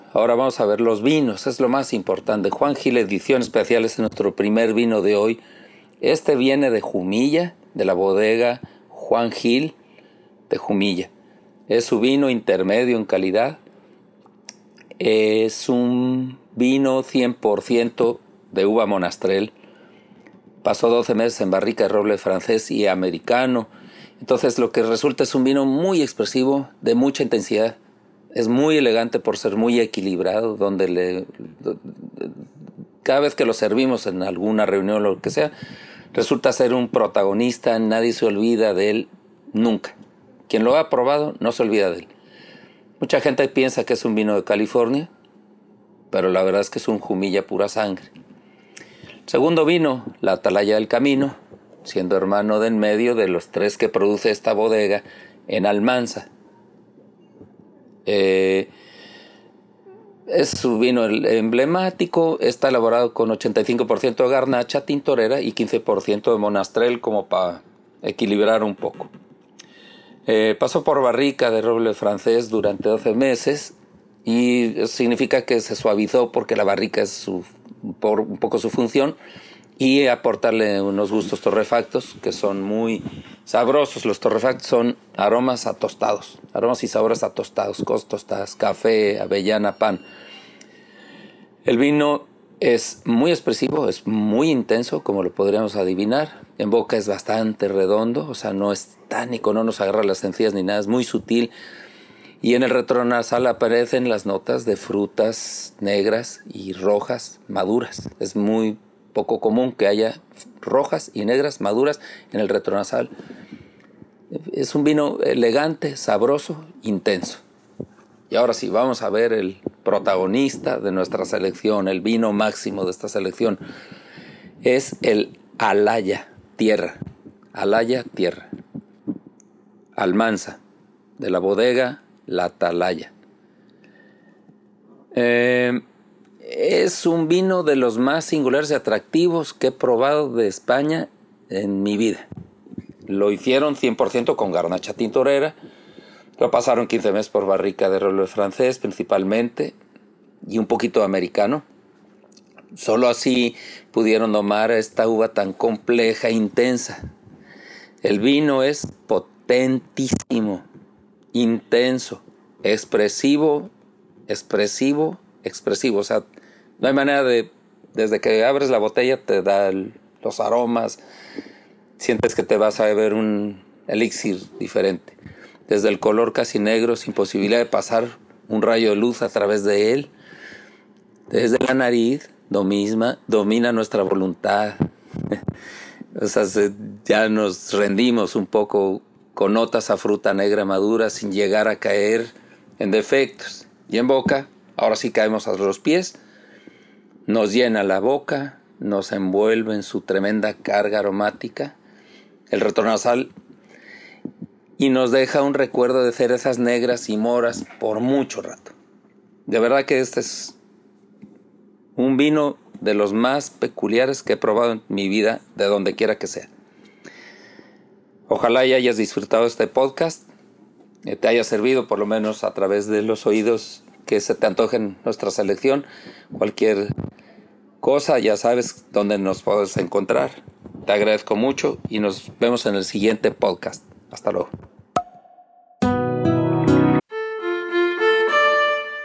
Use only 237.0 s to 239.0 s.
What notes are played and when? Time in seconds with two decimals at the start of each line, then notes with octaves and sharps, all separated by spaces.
237.11 A4
237.41 F4
237.71 F4
238.00 A4
238.29 D5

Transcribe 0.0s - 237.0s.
Ahora vamos a ver los vinos, es lo más importante. Juan Gil Edición Especial es nuestro primer vino de hoy. Este viene de Jumilla, de la bodega Juan Gil de Jumilla. Es su vino intermedio en calidad. Es un vino 100% de uva monastrel. Pasó 12 meses en barrica de roble francés y americano. Entonces lo que resulta es un vino muy expresivo, de mucha intensidad. Es muy elegante por ser muy equilibrado, donde le, cada vez que lo servimos en alguna reunión o lo que sea, resulta ser un protagonista, nadie se olvida de él nunca. Quien lo ha probado no se olvida de él. Mucha gente piensa que es un vino de California, pero la verdad es que es un jumilla pura sangre. Segundo vino, la Atalaya del Camino, siendo hermano de en medio de los tres que produce esta bodega en Almanza. Eh, es su vino emblemático, está elaborado con 85% de garnacha tintorera y 15% de monastrel como para equilibrar un poco. Eh, pasó por barrica de roble francés durante 12 meses y significa que se suavizó porque la barrica es por un poco su función y aportarle unos gustos torrefactos que son muy sabrosos. Los torrefactos son aromas a tostados, aromas y sabores a tostados, tostadas, café, avellana, pan. El vino es muy expresivo, es muy intenso, como lo podríamos adivinar. En boca es bastante redondo, o sea, no es tánico, no nos agarra las encías ni nada, es muy sutil. Y en el retronasal aparecen las notas de frutas negras y rojas maduras. Es muy poco común que haya rojas y negras maduras en el retronasal. Es un vino elegante, sabroso, intenso. Y ahora sí, vamos a ver el protagonista de nuestra selección, el vino máximo de esta selección. Es el Alaya Tierra. Alaya Tierra. Almanza, de la bodega La Atalaya. Eh, es un vino de los más singulares y atractivos que he probado de España en mi vida. Lo hicieron 100% con garnacha tintorera. Lo pasaron 15 meses por barrica de roble francés principalmente y un poquito americano. Solo así pudieron domar esta uva tan compleja e intensa. El vino es potentísimo, intenso, expresivo, expresivo, expresivo. O sea, no hay manera de, desde que abres la botella te da los aromas, sientes que te vas a beber un elixir diferente. Desde el color casi negro, sin posibilidad de pasar un rayo de luz a través de él. Desde la nariz, misma, domina nuestra voluntad. o sea, ya nos rendimos un poco con notas a fruta negra madura sin llegar a caer en defectos. Y en boca, ahora sí caemos a los pies nos llena la boca, nos envuelve en su tremenda carga aromática, el retronasal, y nos deja un recuerdo de cerezas negras y moras por mucho rato. De verdad que este es un vino de los más peculiares que he probado en mi vida, de donde quiera que sea. Ojalá y hayas disfrutado este podcast, que te haya servido por lo menos a través de los oídos que se te antojen nuestra selección. Cualquier cosa, ya sabes dónde nos puedes encontrar. Te agradezco mucho y nos vemos en el siguiente podcast. Hasta luego.